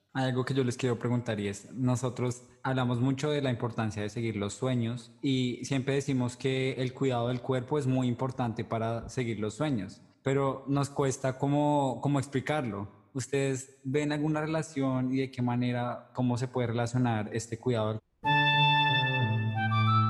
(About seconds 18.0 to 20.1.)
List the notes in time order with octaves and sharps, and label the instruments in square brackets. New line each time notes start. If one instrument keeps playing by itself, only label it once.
[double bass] D3 [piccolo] A5
[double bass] D3
C3
A2
[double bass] A2 [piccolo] G5
[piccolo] D6
E6